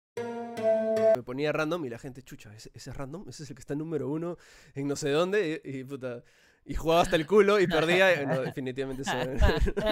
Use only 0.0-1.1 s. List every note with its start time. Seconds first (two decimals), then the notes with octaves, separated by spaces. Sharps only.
0.17 A#3
0.57 A3
0.97 A3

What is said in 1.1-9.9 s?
me ponía random y la gente, chucha, ¿ese, ese es random? Ese es el que está número uno en no sé dónde. Y, y puta. Y jugaba hasta el culo y perdía. y no, definitivamente eso.